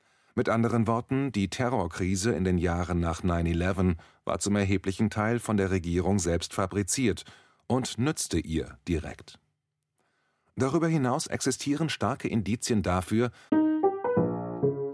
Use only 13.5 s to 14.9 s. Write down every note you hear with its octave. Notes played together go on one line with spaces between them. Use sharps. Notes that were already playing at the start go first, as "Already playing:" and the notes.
D#4
G4
B4
A#1
C#3